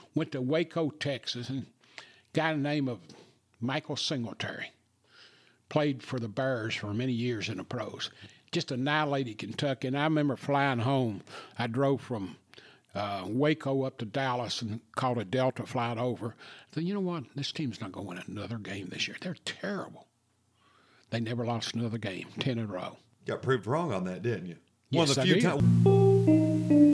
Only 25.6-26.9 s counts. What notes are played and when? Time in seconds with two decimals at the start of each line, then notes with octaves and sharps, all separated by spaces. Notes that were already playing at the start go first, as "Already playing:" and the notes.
Already playing: A#2 F3
25.86 G4
26.27 D#4
26.70 D4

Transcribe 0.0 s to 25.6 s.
Went to Waco, Texas, and got a name of Michael Singletary. Played for the Bears for many years in the pros. Just annihilated Kentucky. And I remember flying home. I drove from uh, Waco up to Dallas and caught a Delta flight over. I said, you know what? This team's not going to win another game this year. They're terrible. They never lost another game, 10 in a row. Got proved wrong on that, didn't you? One yes, of the few times.